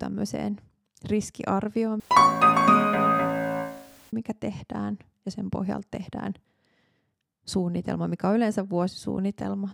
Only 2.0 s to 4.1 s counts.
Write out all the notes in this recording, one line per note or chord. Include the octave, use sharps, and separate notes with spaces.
B5
A1 C#6
A1 D#6
C#6
G#3 D#6
A1
A1